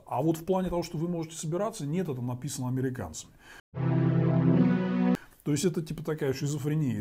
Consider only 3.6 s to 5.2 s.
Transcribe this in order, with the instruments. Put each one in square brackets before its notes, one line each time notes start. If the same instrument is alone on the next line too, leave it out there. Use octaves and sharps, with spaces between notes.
[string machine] F2 C3 E3
F#3 B3